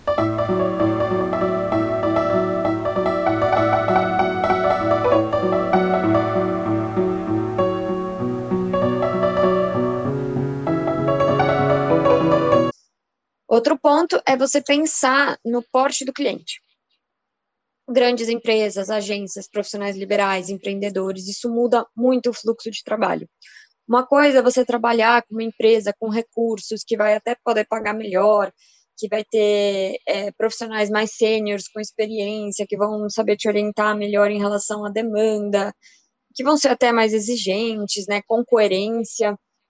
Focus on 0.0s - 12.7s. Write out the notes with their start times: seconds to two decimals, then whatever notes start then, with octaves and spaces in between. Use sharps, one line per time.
0.07 D5
0.18 A2 E5
0.38 D5
0.49 F#3
0.59 C#5
0.80 A2 D5
1.00 D5
1.11 F#3
1.21 D5
1.33 E5
1.41 F#3 D5
1.72 A2 E5
2.03 A2 D5
2.16 E5
2.30 F#3 D5
2.64 A2 E5
2.85 D5
2.95 F#3 D5
3.06 E5
3.26 A2 F#5
3.42 D5
3.52 F#5
3.57 A2 E5
3.73 F#5
3.88 F#3 E5
3.96 F#5
4.03 E5
4.19 F#3 F#5
4.44 E5
4.49 F#3 F#5
4.64 D5
4.70 E5
4.80 A2
4.91 D5
5.04 B4
5.12 A2 C#5
5.33 D5
5.42 F#3
5.52 E5
5.73 F#3 F#5
5.94 E5
6.03 A2
6.14 D5
6.35 F#3
6.66 A2
6.96 F#3
7.27 A2
7.58 F#3 C#5
7.89 F#3
8.20 B2
8.51 F#3
8.73 C#5
8.82 B2 D5
9.02 E5
9.13 F#3
9.23 D5
9.37 D5
9.43 F#3 C#5
9.74 B2
10.05 C#3
10.36 C#3
10.67 E3 E5
10.87 E5
10.98 C#3
11.08 C#5
11.20 C#5
11.28 C#3 D5
11.39 F#5
11.49 E5
11.59 C#3
11.70 D5
11.90 E3 B4
12.05 C#5
12.10 B4
12.20 E3
12.32 D5
12.52 B2 C#5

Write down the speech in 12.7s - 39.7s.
Outro ponto é você pensar no porte do cliente. Grandes empresas, agências, profissionais liberais, empreendedores, isso muda muito o fluxo de trabalho. Uma coisa é você trabalhar com uma empresa com recursos que vai até poder pagar melhor, que vai ter é, profissionais mais sêniores com experiência, que vão saber te orientar melhor em relação à demanda, que vão ser até mais exigentes, né, com coerência.